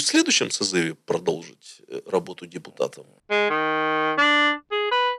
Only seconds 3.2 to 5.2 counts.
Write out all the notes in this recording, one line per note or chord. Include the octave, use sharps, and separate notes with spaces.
G#3
D#3
D4
G#4
B4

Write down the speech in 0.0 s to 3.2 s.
следующем созыве продолжить работу депутатом?